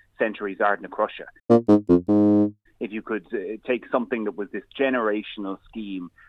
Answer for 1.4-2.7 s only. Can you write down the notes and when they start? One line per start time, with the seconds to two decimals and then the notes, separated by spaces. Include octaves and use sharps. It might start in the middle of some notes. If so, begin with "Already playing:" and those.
1.50 A#2
1.69 G#2
1.89 F2
2.08 G#2